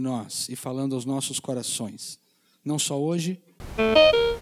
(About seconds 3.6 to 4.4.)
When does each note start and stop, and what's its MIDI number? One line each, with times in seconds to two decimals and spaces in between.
3.78 3.92 57
3.95 4.13 75
4.13 4.32 70